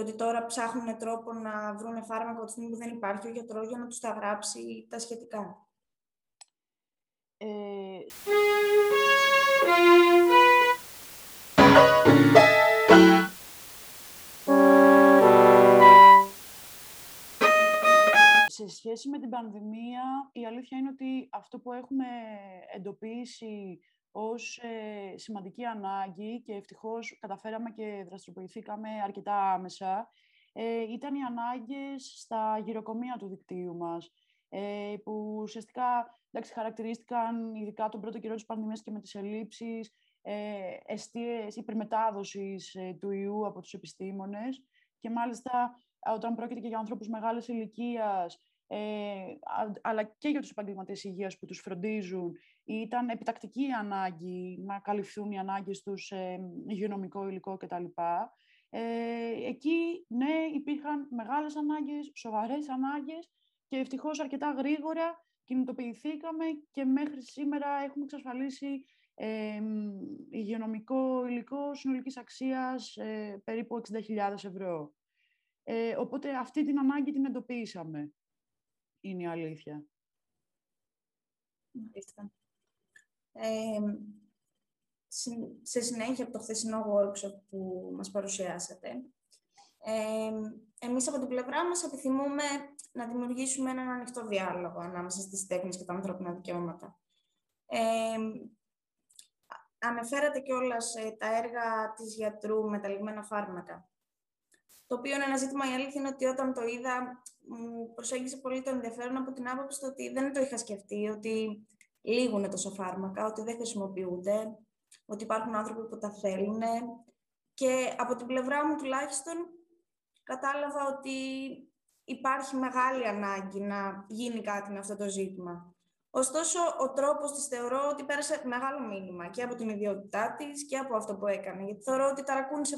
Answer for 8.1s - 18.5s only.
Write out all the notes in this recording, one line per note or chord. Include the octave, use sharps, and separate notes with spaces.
G#4
C#5
F4
B4
G1 C#2 C#3 C#4 G#4 B5
B4 C#5 D#5 F#6
A#2 D3 C#4
A4 D#5 E5 G#5
F#3 A3 E4 G5 F#6
G3 C#4
B2 A4
B5
D#5
D#5
G#5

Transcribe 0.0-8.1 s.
ότι τώρα ψάχνουν τρόπο να βρουν φάρμακο τη στιγμή που δεν υπάρχει ο γιατρός για να τους τα γράψει τα σχετικά. Ε,